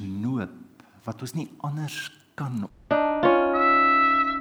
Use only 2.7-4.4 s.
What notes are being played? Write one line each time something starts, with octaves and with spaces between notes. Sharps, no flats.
D4 D#4
C#4 F4
E5